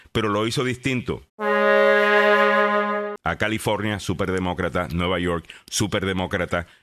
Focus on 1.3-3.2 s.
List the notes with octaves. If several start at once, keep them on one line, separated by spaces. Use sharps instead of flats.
G#3 C#5 D#5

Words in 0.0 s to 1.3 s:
pero lo hizo distinto.